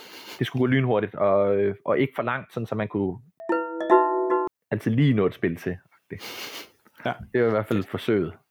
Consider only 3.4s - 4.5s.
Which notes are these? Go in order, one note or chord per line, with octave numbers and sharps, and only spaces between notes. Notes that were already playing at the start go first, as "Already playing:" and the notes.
Already playing: E5
E4 B4
D#5
D#4 F#4 B4 E5
D#4 F#4 B4